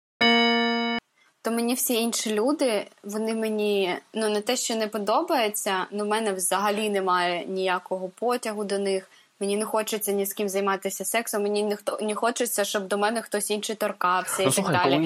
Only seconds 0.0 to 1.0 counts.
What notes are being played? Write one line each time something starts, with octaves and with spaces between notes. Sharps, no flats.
A#3 A6 C#7 F#7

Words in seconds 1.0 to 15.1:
то мені всі інші люди, вони мені ну не те, що не подобаються, ну в мене взагалі немає ніякого потягу до них. Мені не хочеться ні з ким займатися сексом. Мені ніхто не хочеться, щоб до мене хтось інший торкався ну, і слухай, так далі.